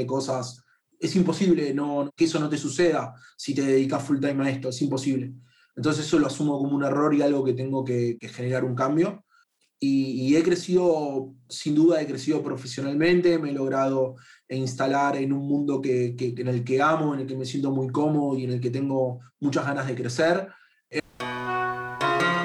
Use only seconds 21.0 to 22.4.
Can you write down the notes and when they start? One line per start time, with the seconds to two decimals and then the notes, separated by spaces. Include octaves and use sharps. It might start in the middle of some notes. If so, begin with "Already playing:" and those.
21.20 B2
21.47 F#4
22.01 C#3 F4
22.20 F3